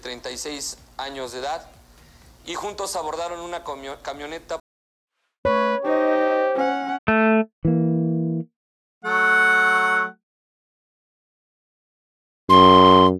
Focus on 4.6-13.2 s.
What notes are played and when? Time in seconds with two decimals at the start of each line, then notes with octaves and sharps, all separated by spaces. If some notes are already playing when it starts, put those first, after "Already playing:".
5.45 A3 B4 C#5
5.84 D#4 G4 C5 D#5
6.55 C#4 F#5
7.08 A3
7.65 E3 A#3
9.04 F#3 A3 F#5
12.50 F#2 C6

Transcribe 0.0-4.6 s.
36 años de edad, y juntos abordaron una camioneta